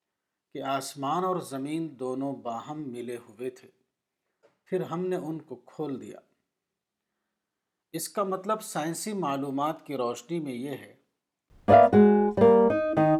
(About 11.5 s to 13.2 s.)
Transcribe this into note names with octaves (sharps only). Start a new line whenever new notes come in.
A#3 B3 D5 E5 F5
G#3 F#4
G3 A#3
D#4
D#3 D#4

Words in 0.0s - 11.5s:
کہ آسمان اور زمین دونوں باہم ملے ہوئے تھے پھر ہم نے ان کو کھول دیا اس کا مطلب سائنسی معلومات کی روشنی میں یہ ہے